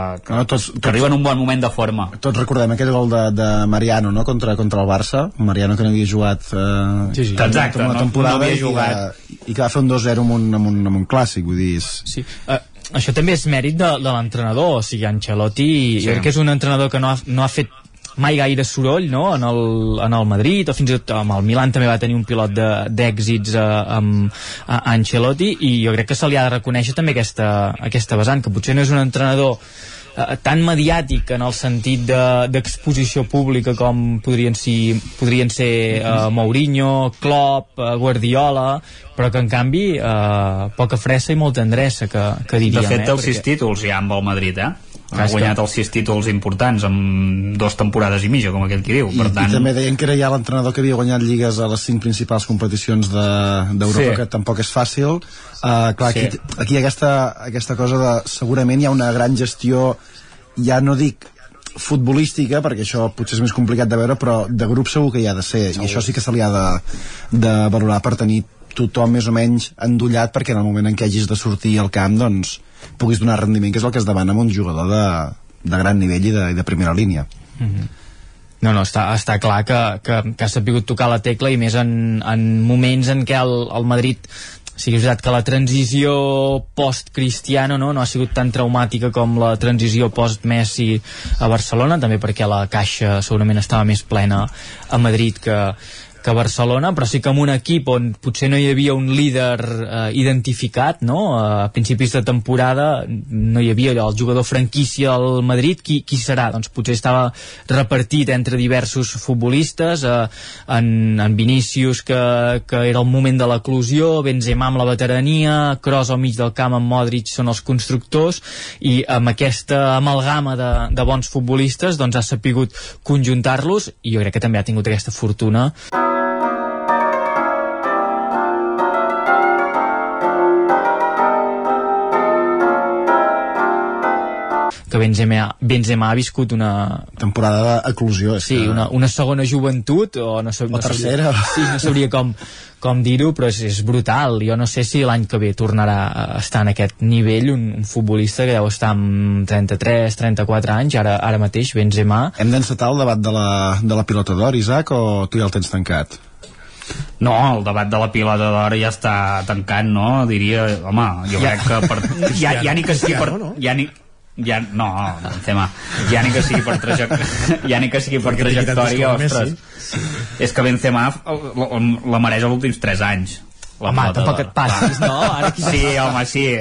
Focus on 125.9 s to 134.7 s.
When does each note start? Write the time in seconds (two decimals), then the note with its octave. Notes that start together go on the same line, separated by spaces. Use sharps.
125.92 F#3 B3 E4 B4
126.40 A#3 D#4
126.88 F#3 A#3 D#4 D5
127.00 C#5
127.13 C5
127.26 C#5
127.36 A#3 C#4 E4
127.83 G3 C4 E4 D5
128.31 A#3 D4 F4
128.78 F#3 A#3 D4 F4 D#5
128.94 E5
129.10 E5
129.26 G3 C4 F4 F5
129.42 F5
129.58 C#5
129.74 A3 C4 D#4
130.21 F3 A3 D4 F4
130.69 G3 C4 D#4 B4
130.85 A#4
131.00 A#4
131.17 G3 B3 D#4 A4
131.65 G3 C4 D#4
132.11 F3 G#3 B3 A4
132.60 A#3 C#4 F4
133.07 G#3 C4 E4 A#4
133.55 G3 A#3 D4 F4
134.02 A3 C4 D#4 B4
134.50 A3 D4 F4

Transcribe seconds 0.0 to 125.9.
que, No, tots- que arriba en un bon moment de forma Tots recordem aquell gol de, de Mariano no? contra, contra el Barça Mariano que no havia jugat eh, Sí, sí. Exacte, una no- temporada no havia jugat. i que va fer un 2-0 amb, un, amb, un, amb un clàssic vull dir, és... Sí. Uh, això també és mèrit de, de l'entrenador, o sigui, Ancelotti Sí. jo crec que és un entrenador que no ha, no ha fet mai gaire soroll no? en, el, en el Madrid o fins i tot amb el Milan també va tenir un pilot d'èxits eh, amb a Ancelotti i jo crec que se li ha de reconèixer també aquesta, aquesta vessant, que potser no és un entrenador eh, tan mediàtic en el sentit de- d'exposició pública com podrien ser, podrien ser eh, Mourinho, Klopp, eh, Guardiola però que en canvi eh, poca fressa i molta endreça que, que diríem de fet eh? els sis títols ja amb el Madrid eh? Ha Clar, guanyat que- els sis títols importants en dues temporades i mitja com aquell qui diu I, per tant, i també deien que era ja l'entrenador que havia guanyat lligues a les cinc principals competicions de- d'Europa, de, Sí. que tampoc és fàcil. Uh, clar, Sí. aquí, aquí aquesta, aquesta cosa de... Segurament hi ha una gran gestió, ja no dic futbolística, perquè això potser és més complicat de veure, però de grup segur que hi ha de ser, i això sí que se li ha de, de valorar per tenir tothom més o menys endollat perquè en el moment en què hagis de sortir al camp doncs puguis donar rendiment, que és el que es demana amb un jugador de, de gran nivell i de, i de primera línia. No, no, està, està clar que, que, que ha sapigut tocar la tecla i més en, en moments en què el, el Madrid sí que és veritat que la transició post-Cristiano no, no ha sigut tan traumàtica com la transició post-Messi a Barcelona, també perquè la caixa segurament estava més plena a Madrid que, que Barcelona, però sí que amb un equip on potser no hi havia un líder eh, identificat, no? A principis de temporada no hi havia allò, el jugador franquícia al Madrid, qui, qui serà? Doncs potser estava repartit entre diversos futbolistes, eh, en, en Vinícius, que, que era el moment de l'eclusió, Benzema amb la veterania, Kroos al mig del camp amb Modric són els constructors, i amb aquesta amalgama de, de bons futbolistes doncs ha sapigut conjuntar-los, i jo crec que també ha tingut aquesta fortuna